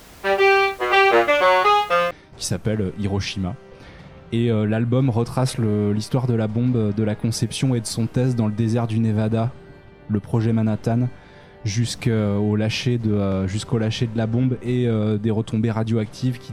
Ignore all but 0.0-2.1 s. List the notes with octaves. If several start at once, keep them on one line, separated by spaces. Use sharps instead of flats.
G3
G4
B2
G4
A#2
D4
F#3
G#4
F3